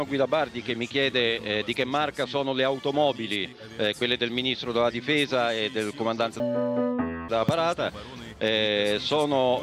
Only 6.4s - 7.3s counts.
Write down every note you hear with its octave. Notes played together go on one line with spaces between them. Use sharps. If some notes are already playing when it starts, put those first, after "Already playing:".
Already playing: B2 D5
B3
B3
E2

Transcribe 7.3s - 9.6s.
della parata. Eh, sono